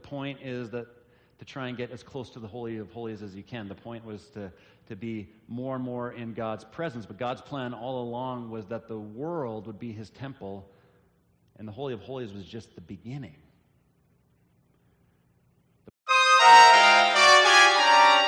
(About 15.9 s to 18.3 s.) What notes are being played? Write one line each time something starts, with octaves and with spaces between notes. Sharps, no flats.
C5 D#6
A#4 E5 F#5 A#5
G#3 E4 F4 C5 F5 G5
F#4 D5
F4 G4 G#4 G#5
C#4 D4 G4 D5 A#5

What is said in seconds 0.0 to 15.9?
point is that to try and get as close to the Holy of Holies as you can. The point was to, to be more and more in God's presence. But God's plan all along was that the world would be his temple, and the Holy of Holies was just the beginning. The